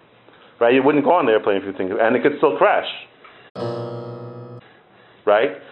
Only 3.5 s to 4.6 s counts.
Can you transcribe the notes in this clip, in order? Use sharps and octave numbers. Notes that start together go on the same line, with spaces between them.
B1 A#2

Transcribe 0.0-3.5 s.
right? You wouldn't go on the airplane if you think, and it could still crash,